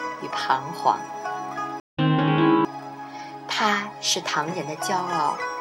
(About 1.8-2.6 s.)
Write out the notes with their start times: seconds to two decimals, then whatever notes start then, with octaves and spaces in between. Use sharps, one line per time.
1.98 D#3 C4
2.18 C#4
2.27 G#3
2.38 E4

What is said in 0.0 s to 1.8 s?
与彷徨，